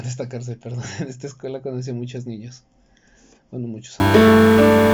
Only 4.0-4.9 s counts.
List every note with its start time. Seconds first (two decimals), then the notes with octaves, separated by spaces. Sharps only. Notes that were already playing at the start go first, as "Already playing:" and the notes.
Already playing: G2 E3
4.14 A3
4.58 D4